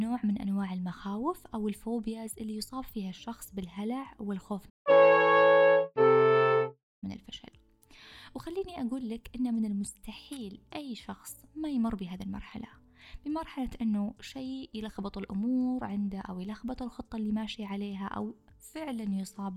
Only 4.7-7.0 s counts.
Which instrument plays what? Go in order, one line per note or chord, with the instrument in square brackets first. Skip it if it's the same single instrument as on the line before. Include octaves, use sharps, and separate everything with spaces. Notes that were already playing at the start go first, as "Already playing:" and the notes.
[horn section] E3 A4 C#5
C3 A4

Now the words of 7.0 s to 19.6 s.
من الفشل. وخليني أقول لك إن من المستحيل أي شخص ما يمر بهذه المرحلة بمرحلة أنه شيء يلخبط الأمور عنده أو يلخبط الخطة اللي ماشي عليها أو فعلا يصاب